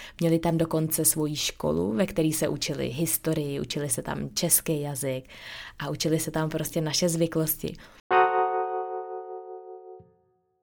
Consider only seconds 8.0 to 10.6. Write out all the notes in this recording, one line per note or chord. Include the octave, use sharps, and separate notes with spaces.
F#4 A4 C5 F#5 A#5 D#6